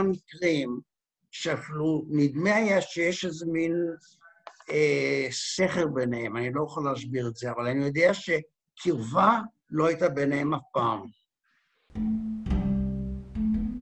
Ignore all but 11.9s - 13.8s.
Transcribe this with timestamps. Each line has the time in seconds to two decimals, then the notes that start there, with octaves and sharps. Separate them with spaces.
11.95 A3
12.46 C2 G3
13.35 A3
13.54 B3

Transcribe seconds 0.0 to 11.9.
מקרים שאפילו נדמה היה שיש איזה מין סכר ביניהם, אני לא יכול להסביר את זה, אבל אני יודע שקרבה לא הייתה ביניהם אף פעם.